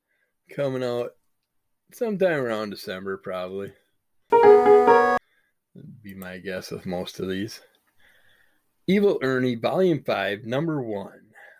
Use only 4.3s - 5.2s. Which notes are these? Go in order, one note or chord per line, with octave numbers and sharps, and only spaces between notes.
A#4
B3 G#4
G#4
A#4 C#5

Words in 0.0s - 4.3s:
coming out sometime around December, probably.